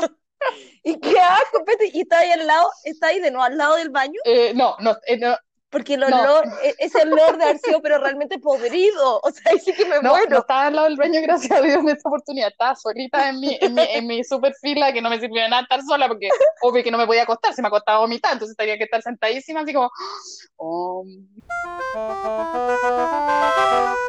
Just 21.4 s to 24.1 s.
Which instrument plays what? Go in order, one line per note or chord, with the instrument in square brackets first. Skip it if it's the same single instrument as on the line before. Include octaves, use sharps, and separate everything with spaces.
[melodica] F5
F4
C5
A3
G4
A3
E4
B3
B4
B3
E4
D4
C5
E5
G4
B3
B4